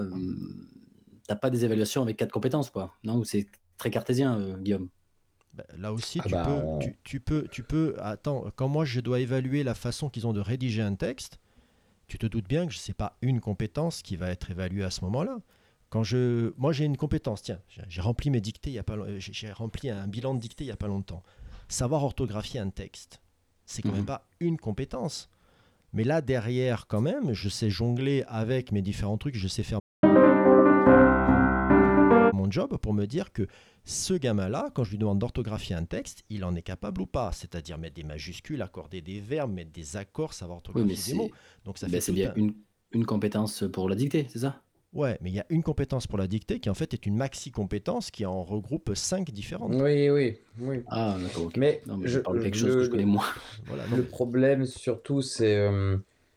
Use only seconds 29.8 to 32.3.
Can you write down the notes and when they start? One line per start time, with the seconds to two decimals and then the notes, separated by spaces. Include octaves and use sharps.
30.03 G3 D#4
30.16 C4
30.23 D4
30.45 C4 G4
30.58 D#4
30.65 D4
30.86 C2 C4
31.28 C2
31.70 G3 D4
31.97 D4
32.11 A#3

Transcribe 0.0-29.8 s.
euh, T'as pas des évaluations avec quatre compétences, quoi. Non, c'est très cartésien, euh, Guillaume. Bah, là aussi, Ah tu, bah, peux, tu, tu peux, tu peux. Attends, quand moi je dois évaluer la façon qu'ils ont de rédiger un texte, tu te doutes bien que ce n'est pas une compétence qui va être évaluée à ce moment-là. Quand je, moi j'ai une compétence, tiens, j'ai rempli mes dictées il y a pas, j'ai rempli un bilan de dictée il y a pas longtemps. Savoir orthographier un texte, c'est quand Mhm. même pas une compétence. Mais là derrière, quand même, je sais jongler avec mes différents trucs, je sais faire